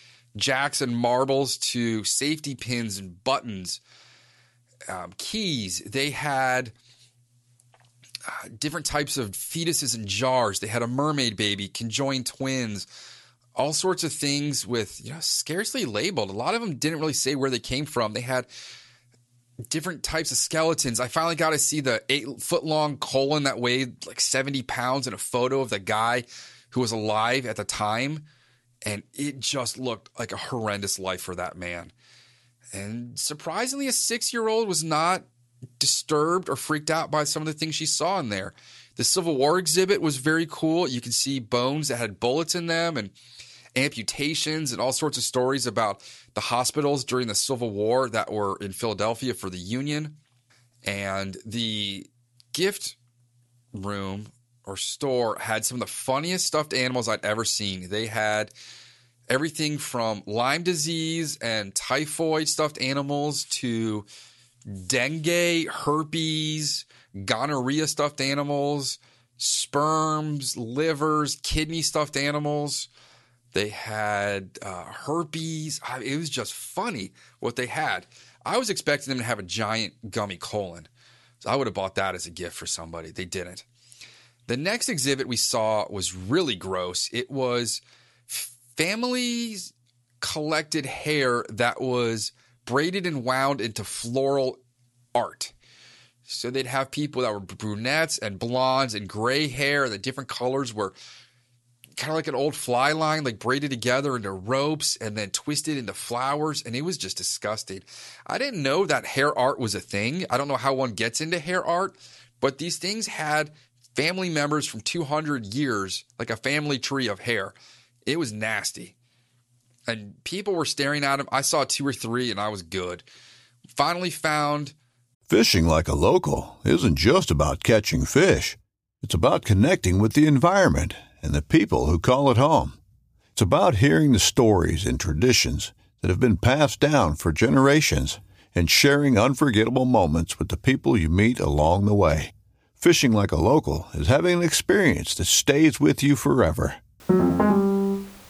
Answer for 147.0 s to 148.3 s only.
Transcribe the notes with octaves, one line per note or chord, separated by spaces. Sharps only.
F#3
F2
F2
G#3
G3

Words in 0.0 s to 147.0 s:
Jackson marbles to safety pins and buttons, um, keys. They had uh, different types of fetuses and jars. They had a mermaid baby, conjoined twins, all sorts of things with you know scarcely labeled. A lot of them didn't really say where they came from. They had different types of skeletons. I finally got to see the eight foot long colon that weighed like 70 pounds in a photo of the guy who was alive at the time and it just looked like a horrendous life for that man. And surprisingly, a six year old was not disturbed or freaked out by some of the things she saw in there. The Civil War exhibit was very cool. You can see bones that had bullets in them and amputations and all sorts of stories about the hospitals during the Civil War that were in Philadelphia for the Union. And the gift room or store had some of the funniest stuffed animals I'd ever seen. They had everything from Lyme disease and typhoid stuffed animals to dengue, herpes, gonorrhea stuffed animals, sperms, livers, kidney stuffed animals. They had uh, herpes. It was just funny what they had. I was expecting them to have a giant gummy colon. So I would have bought that as a gift for somebody. They didn't. The next exhibit we saw was really gross. It was families collected hair that was braided and wound into floral art. So they'd have people that were brunettes and blondes and gray hair. The different colors were kind of like an old fly line, like braided together into ropes and then twisted into flowers. And it was just disgusting. I didn't know that hair art was a thing. I don't know how one gets into hair art, but these things had family members from 200 years, like a family tree of hair. It was nasty. And people were staring at him. I saw two or three and I was good. Finally found. Fishing like a local isn't just about catching fish, it's about connecting with the environment and the people who call it home. It's about hearing the stories and traditions that have been passed down for generations and sharing unforgettable moments with the people you meet along the way. Fishing like a local is having an experience that stays with you forever.